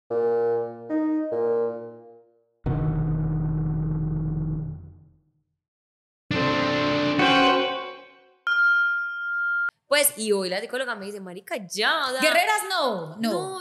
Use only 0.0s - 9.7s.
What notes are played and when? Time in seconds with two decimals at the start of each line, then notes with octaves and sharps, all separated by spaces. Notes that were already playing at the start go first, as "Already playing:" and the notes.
0.10 A#2
0.90 D#4
1.32 A#2
2.66 F1 B2 D3 D#3
6.31 C4 D4 A4 C5
7.19 C#4 F#4 B4 C5 G5
8.47 F6